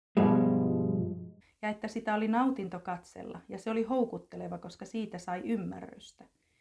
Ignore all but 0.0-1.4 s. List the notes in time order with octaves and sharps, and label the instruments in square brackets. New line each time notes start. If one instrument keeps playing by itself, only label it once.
[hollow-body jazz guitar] G2 B2 F3 G3 G#3